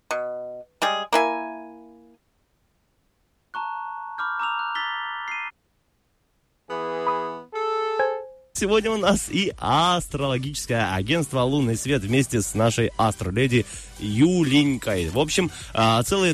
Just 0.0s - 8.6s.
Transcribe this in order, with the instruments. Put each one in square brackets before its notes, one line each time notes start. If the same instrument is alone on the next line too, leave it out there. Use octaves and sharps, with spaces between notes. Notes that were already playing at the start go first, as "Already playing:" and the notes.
[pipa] B2
G3 G#3 G#4
A#3 E4 G#5
[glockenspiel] A5 A#5 C#6 F#6
B5 D6 F6 G6
A#5 D6 E6 F7
F#6
E6 A6 B6 G7
C7 D#7
[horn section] E3 B3 G#4
[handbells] B5 D#6
[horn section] G#4 A4
[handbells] C5 G#5 G#6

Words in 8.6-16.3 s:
сегодня у нас и астрологическое агентство «Лунный свет» вместе с нашей астроледи Юленькой. В общем, а, целый